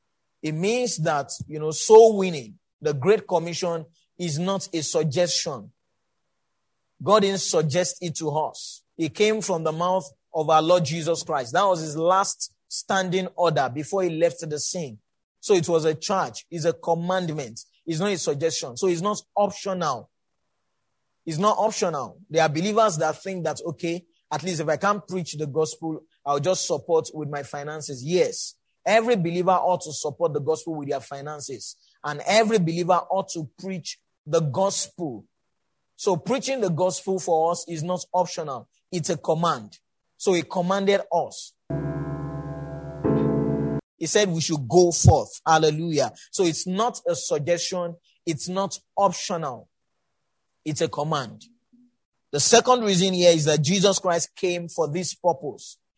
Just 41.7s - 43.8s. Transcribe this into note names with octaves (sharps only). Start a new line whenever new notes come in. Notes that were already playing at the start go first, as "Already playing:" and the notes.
Already playing: D2 C#3 E3
D2 C#3 E3 A3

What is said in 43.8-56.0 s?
He said we should go forth. Hallelujah. So it's not a suggestion. It's not optional. It's a command. The second reason here is that Jesus Christ came for this purpose.